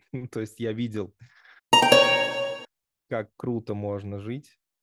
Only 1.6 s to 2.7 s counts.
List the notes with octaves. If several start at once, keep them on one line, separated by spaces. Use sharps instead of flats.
A#5
G5
C#5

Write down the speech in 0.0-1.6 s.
То есть я видел,